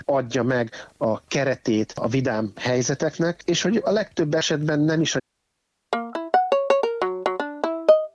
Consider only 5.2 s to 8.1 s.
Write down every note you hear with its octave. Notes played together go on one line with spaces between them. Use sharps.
A#3
E4
F#5
C#5
C#5
A#4
F#3
F#3
D4
E4
D#5